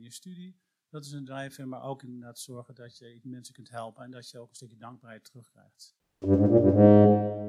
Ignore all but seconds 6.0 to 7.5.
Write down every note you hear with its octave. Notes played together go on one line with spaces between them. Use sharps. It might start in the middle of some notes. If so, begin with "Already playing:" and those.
G2
G#2
A#2
G2
G#2